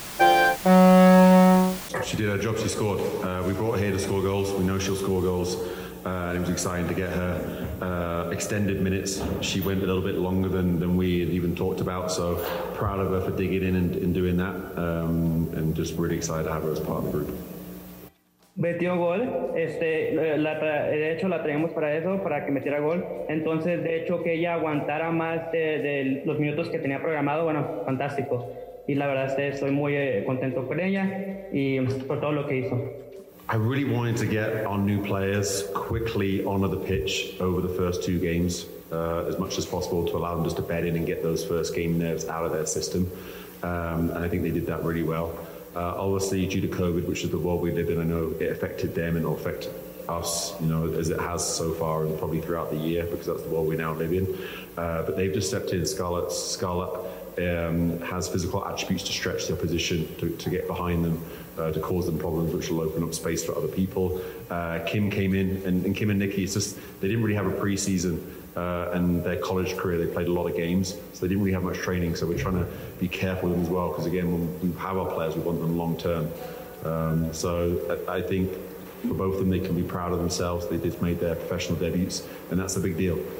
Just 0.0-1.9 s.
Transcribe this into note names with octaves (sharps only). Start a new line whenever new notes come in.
D2 D3 F3 F4 G5
F#3